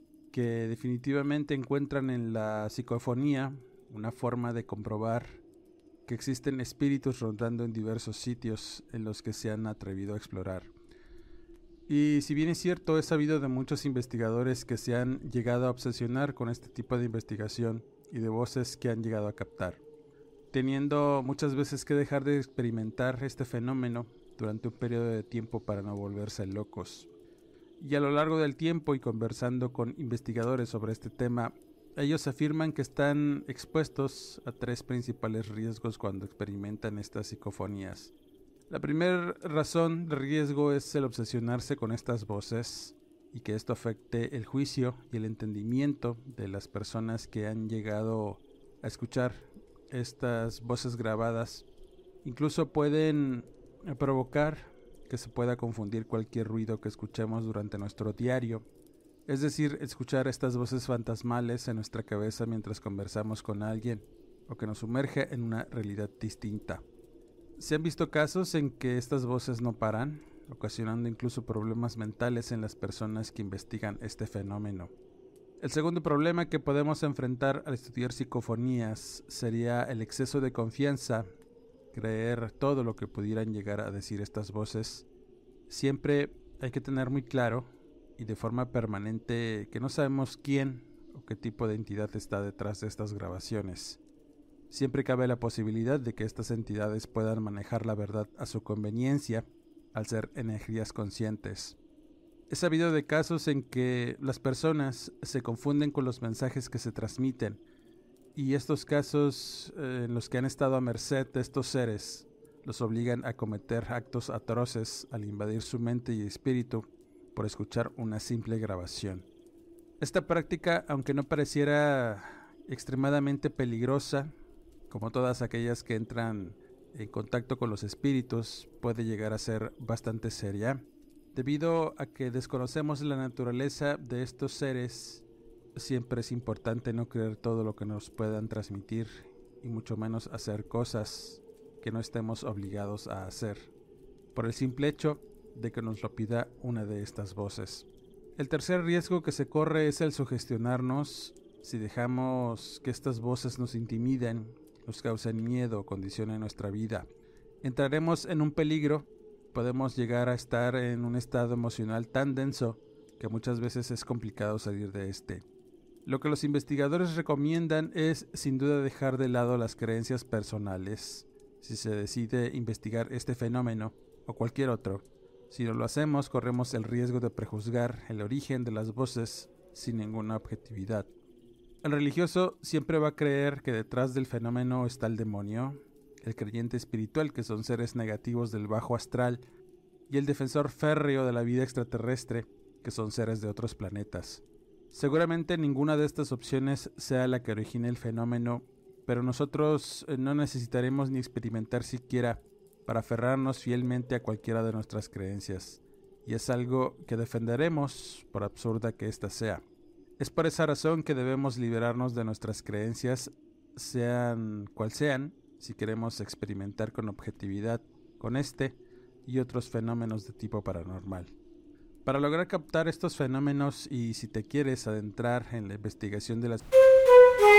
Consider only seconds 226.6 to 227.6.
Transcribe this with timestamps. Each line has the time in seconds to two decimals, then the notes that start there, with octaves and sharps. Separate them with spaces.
226.73 C5
227.06 B4
227.40 G#4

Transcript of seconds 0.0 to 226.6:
que definitivamente encuentran en la psicofonía una forma de comprobar que existen espíritus rondando en diversos sitios en los que se han atrevido a explorar. Y si bien es cierto, he sabido de muchos investigadores que se han llegado a obsesionar con este tipo de investigación y de voces que han llegado a captar, teniendo muchas veces que dejar de experimentar este fenómeno durante un periodo de tiempo para no volverse locos. Y a lo largo del tiempo y conversando con investigadores sobre este tema, ellos afirman que están expuestos a tres principales riesgos cuando experimentan estas psicofonías. La primera razón de riesgo es el obsesionarse con estas voces y que esto afecte el juicio y el entendimiento de las personas que han llegado a escuchar estas voces grabadas. Incluso pueden provocar que se pueda confundir cualquier ruido que escuchemos durante nuestro diario, es decir, escuchar estas voces fantasmales en nuestra cabeza mientras conversamos con alguien o que nos sumerge en una realidad distinta. Se han visto casos en que estas voces no paran, ocasionando incluso problemas mentales en las personas que investigan este fenómeno. El segundo problema que podemos enfrentar al estudiar psicofonías sería el exceso de confianza creer todo lo que pudieran llegar a decir estas voces, siempre hay que tener muy claro y de forma permanente que no sabemos quién o qué tipo de entidad está detrás de estas grabaciones. Siempre cabe la posibilidad de que estas entidades puedan manejar la verdad a su conveniencia al ser energías conscientes. He sabido de casos en que las personas se confunden con los mensajes que se transmiten y estos casos eh, en los que han estado a merced de estos seres los obligan a cometer actos atroces al invadir su mente y espíritu por escuchar una simple grabación. Esta práctica, aunque no pareciera extremadamente peligrosa, como todas aquellas que entran en contacto con los espíritus, puede llegar a ser bastante seria Debido a que desconocemos la naturaleza de estos seres, siempre es importante no creer todo lo que nos puedan transmitir y mucho menos hacer cosas que no estemos obligados a hacer, por el simple hecho de que nos lo pida una de estas voces. El tercer riesgo que se corre es el sugestionarnos si dejamos que estas voces nos intimiden, nos causen miedo condicionen nuestra vida. Entraremos en un peligro podemos llegar a estar en un estado emocional tan denso que muchas veces es complicado salir de este. Lo que los investigadores recomiendan es sin duda dejar de lado las creencias personales si se decide investigar este fenómeno o cualquier otro. Si no lo hacemos corremos el riesgo de prejuzgar el origen de las voces sin ninguna objetividad. El religioso siempre va a creer que detrás del fenómeno está el demonio, el creyente espiritual, que son seres negativos del bajo astral, y el defensor férreo de la vida extraterrestre, que son seres de otros planetas. Seguramente ninguna de estas opciones sea la que origine el fenómeno, pero nosotros eh, no necesitaremos ni experimentar siquiera para aferrarnos fielmente a cualquiera de nuestras creencias, y es algo que defenderemos, por absurda que ésta sea. Es por esa razón que debemos liberarnos de nuestras creencias, sean cual sean, si queremos experimentar con objetividad con este y otros fenómenos de tipo paranormal. Para lograr captar estos fenómenos y si te quieres adentrar en la investigación de las